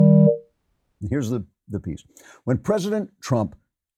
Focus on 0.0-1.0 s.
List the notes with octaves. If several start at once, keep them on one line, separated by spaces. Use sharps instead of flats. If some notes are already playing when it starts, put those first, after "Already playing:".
Already playing: D#3 G3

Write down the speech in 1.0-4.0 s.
Here's the the piece: when President Trump